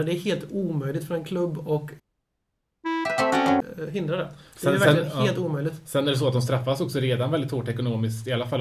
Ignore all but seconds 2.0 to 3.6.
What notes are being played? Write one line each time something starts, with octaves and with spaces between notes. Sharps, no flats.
E4
G4 B4 E5
A3 C4 G4
C#4 F#4 D5 F#5
F#2 F#3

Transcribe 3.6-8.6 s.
eh, hindra det. Det är Sen- verkligen sen- helt ja. omöjligt. Sen är det så att de straffas också redan väldigt hårt ekonomiskt, i alla fall